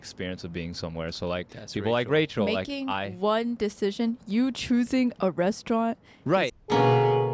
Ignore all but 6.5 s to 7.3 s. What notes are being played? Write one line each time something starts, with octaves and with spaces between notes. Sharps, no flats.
B2 D3 A#3 B3 C#4 G#4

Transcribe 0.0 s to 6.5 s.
experience of being somewhere. So like That's people like Rachel. Rachel, Making like I one decision, you choosing a restaurant, Right.